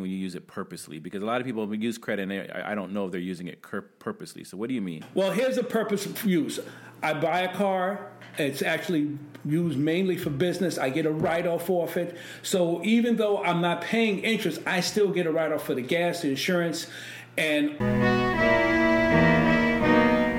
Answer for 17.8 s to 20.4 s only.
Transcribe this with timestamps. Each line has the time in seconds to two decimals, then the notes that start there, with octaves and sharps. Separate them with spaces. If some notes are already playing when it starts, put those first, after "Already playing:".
Already playing: B2 G#3 B3
18.01 F#4
18.37 A#2 A#3 E4
19.09 E2 D#3 A#3
19.46 E4
19.81 B2 F#3 A#3 D#4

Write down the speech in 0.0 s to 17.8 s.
when you use it purposely? Because a lot of people use credit, and I don't know if they're using it purposely. So, what do you mean? Well, here's a purpose of use. I buy a car. It's actually used mainly for business. I get a write off off it. So even though I'm not paying interest, I still get a write off for the gas, the insurance, and